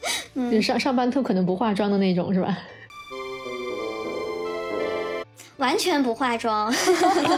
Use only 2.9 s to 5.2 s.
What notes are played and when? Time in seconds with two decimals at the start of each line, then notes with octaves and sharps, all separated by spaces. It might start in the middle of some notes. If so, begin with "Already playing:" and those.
Already playing: D6
3.11 C3 C6
3.44 B2 D6
3.70 G#2
3.78 A2 C6
4.05 E2
4.11 F2 C6
4.44 E5
4.70 G#2
4.78 F2 D5